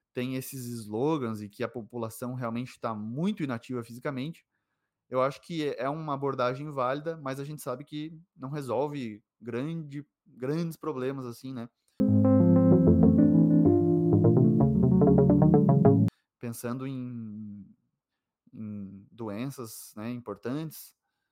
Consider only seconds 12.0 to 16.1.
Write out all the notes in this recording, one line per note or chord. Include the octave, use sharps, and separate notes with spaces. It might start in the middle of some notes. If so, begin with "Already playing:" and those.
Already playing: G#3 C4
G#2
C4
F3
C4
F#2 E3
F2 A3
F#2 A3
D4
E3
D4
G2 F4
E3
E3
G#2 E3
A#2
A3
C3
A3
D#2 C#3
F#3
C3
F#3
D3
D#2 C#3
C#3
F#3
D3
D#3 F#3
D3 G#3
C#3 E3
A2 C#3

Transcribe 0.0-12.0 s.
tem esses slogans e que a população realmente está muito inativa fisicamente. Eu acho que é uma abordagem válida, mas a gente sabe que não resolve grande, grandes problemas assim, né?